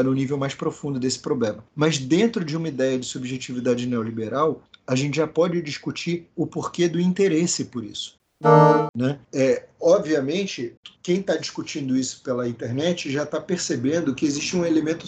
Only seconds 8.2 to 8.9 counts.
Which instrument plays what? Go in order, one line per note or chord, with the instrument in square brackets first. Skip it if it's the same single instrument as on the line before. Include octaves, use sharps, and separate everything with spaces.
[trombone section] D#3 [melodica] A#3 D4 A4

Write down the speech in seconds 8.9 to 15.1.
Né? É, obviamente, quem está discutindo isso pela internet já está percebendo que existe um elemento